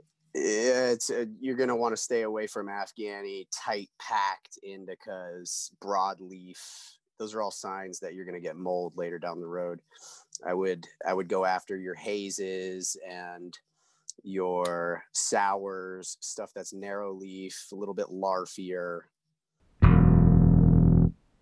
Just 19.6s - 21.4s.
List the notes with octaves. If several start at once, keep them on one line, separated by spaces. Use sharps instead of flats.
E1 F#2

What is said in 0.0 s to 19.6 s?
it's uh, you're going to want to stay away from Afghani tight packed indicas, broadleaf. Those are all signs that you're going to get mold later down the road. I would I would go after your hazes and your sours, stuff that's narrow leaf, a little bit larfier,